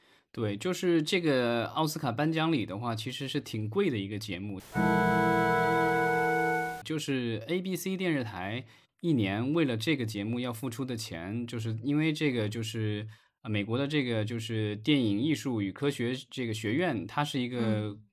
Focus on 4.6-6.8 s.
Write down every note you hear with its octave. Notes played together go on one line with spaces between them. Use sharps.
B1 E3 F3 G#3 E4 A4 A#4 F#5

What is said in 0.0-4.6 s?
对，就是这个奥斯卡颁奖礼的话，其实是挺贵的一个节目。